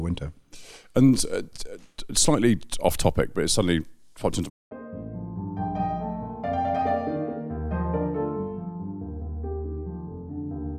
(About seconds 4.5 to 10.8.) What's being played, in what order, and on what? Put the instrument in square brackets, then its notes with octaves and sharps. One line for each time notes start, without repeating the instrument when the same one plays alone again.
[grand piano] A#3 C5 D#5
A1
F3
G2
A#1 G5
A#1 D#5 G5
A3
A#2
F2 D5 F5
G5
F2 D5 F5
D#5 G5
A#3 D5 F5
D#3
A#3
D#2
F3 C5 D#5
D3 A#4 D5
A3 F4 A4
G1
F3
G2
D#2
D#2
A#3 G4
D#3
F3
F1
D3
D#2